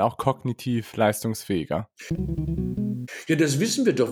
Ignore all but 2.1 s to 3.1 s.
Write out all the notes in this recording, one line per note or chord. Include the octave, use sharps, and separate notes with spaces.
E3
C#2 F#3
E3
C#2 D#3
E3
B2 F#3
B2 G#3